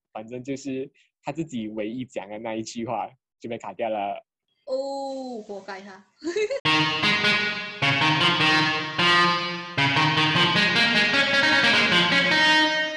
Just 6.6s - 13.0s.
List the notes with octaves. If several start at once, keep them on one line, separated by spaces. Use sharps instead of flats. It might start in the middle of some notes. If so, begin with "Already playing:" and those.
D#3
G#3
G#3
C#3
D#3
F3
D#3
F3
C#3
D#3
D#3
F3
G#3
A#3
G#3
C#4
C#4
D#4
C#4
A#3
G#3
F3
C#4
D#4